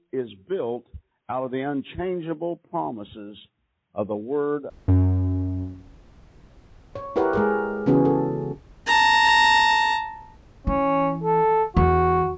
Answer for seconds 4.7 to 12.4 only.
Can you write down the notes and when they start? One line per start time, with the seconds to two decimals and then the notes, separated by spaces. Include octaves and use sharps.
4.88 F#2
6.95 C#5
7.16 E4 G4 A#4 B4 C#5 F#5
7.33 G#3 G#4 A#4
7.86 C#3 E3 B3 C#4 F#4 G#4
8.05 A4
8.88 A5 A#5
10.67 E3 C#4
11.24 A4
11.77 E2 F#4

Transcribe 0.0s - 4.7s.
is built out of the unchangeable promises of the Word